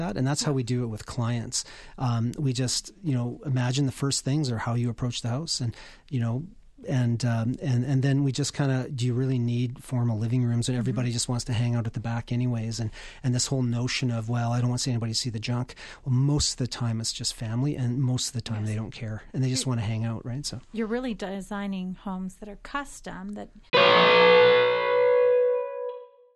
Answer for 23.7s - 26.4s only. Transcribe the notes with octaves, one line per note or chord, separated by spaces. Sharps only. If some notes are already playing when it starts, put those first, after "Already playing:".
B4 C#5